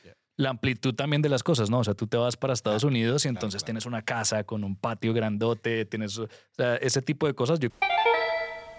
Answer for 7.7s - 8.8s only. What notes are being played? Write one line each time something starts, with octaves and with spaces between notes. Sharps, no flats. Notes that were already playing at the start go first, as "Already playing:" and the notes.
G5
F5
A5
A#4
E5